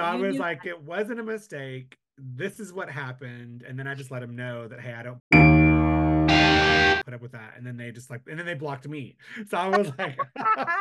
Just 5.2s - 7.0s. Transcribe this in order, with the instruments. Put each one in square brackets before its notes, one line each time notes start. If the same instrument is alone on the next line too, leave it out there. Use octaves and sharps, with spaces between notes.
[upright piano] D#2 D7 [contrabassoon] D#3
[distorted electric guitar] G4 F5